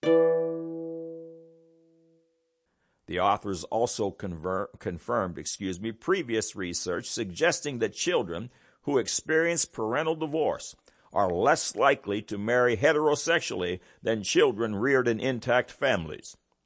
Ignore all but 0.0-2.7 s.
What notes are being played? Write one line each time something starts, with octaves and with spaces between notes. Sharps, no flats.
E3 D5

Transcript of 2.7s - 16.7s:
The authors also conver- confirmed, excuse me, previous research suggesting that children who experience parental divorce are less likely to marry heterosexually than children reared in intact families.